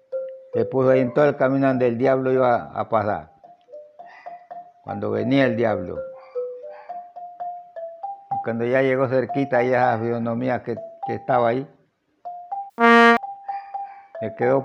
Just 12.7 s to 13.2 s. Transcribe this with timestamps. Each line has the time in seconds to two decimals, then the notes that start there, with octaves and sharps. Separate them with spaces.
12.80 A#3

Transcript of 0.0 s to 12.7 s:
se puso ahí en todo el camino donde el diablo iba a pasar. Cuando venía el diablo. Cuando ya llegó cerquita, esa fisonomía que, que estaba ahí,